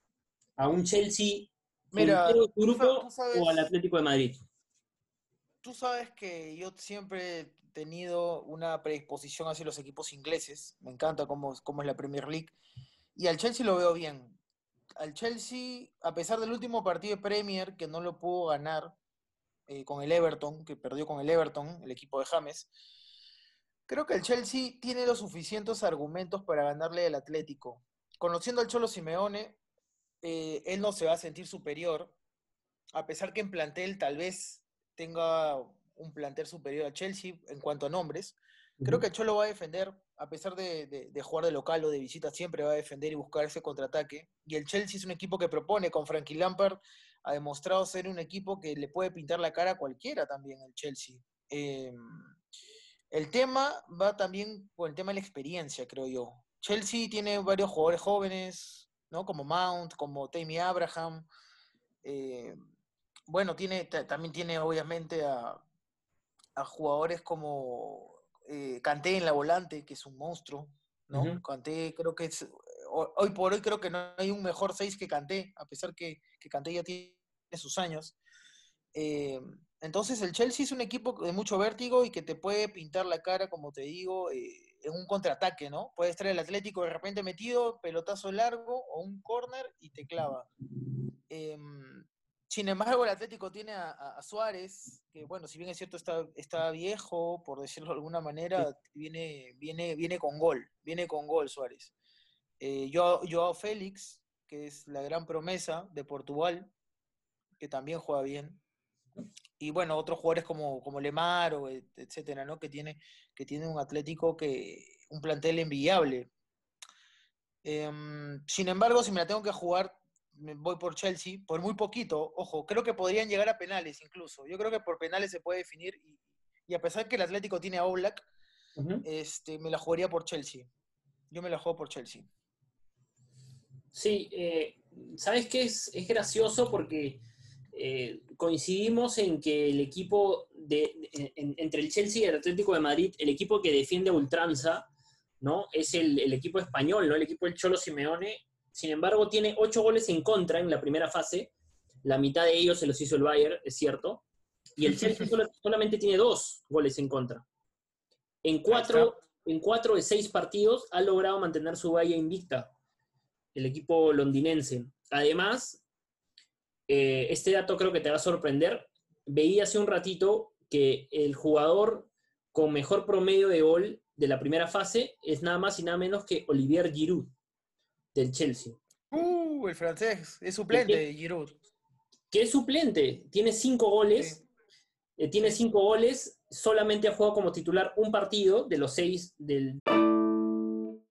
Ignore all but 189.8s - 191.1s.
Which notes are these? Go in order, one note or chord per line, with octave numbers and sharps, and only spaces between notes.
A3 E4 D5